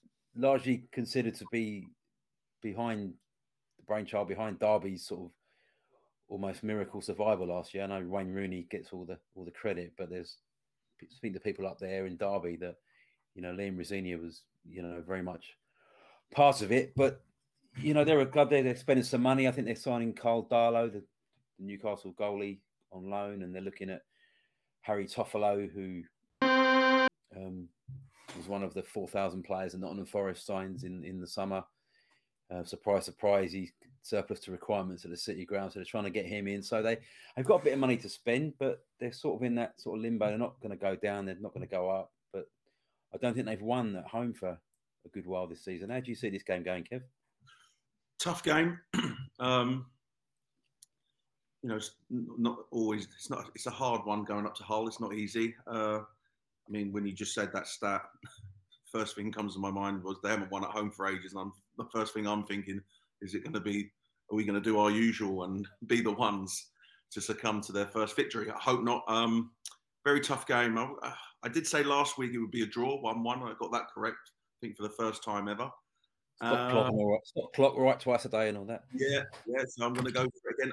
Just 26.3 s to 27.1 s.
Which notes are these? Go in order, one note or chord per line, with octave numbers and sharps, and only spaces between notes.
C4